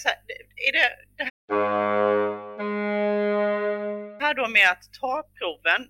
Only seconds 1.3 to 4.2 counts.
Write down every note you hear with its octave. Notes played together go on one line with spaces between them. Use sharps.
G#2
G#3